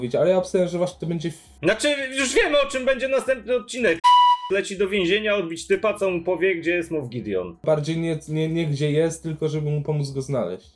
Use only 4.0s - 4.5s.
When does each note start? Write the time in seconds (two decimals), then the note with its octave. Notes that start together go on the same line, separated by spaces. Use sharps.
4.04 B5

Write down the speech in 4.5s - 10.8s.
Leci do więzienia, odbić typa, co mu powie, gdzie jest Moff Gideon. bardziej nie, nie, nie gdzie jest, tylko żeby mu pomóc go znaleźć.